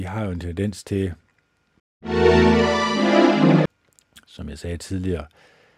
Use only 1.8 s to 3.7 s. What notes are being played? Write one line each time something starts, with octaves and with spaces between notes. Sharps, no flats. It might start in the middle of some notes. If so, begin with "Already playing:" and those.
E2 A3 F#4 A#4 A5
D5 B5 D6
G#3 C4 D4 E4 F4 G#4
D#3 F3 F#3